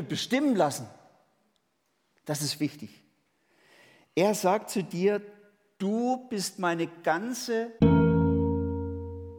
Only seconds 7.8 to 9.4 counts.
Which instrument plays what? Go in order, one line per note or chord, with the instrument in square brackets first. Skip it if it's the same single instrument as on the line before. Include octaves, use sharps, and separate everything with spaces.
[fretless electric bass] F2 E3 A3 [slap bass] C#4 [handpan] A#4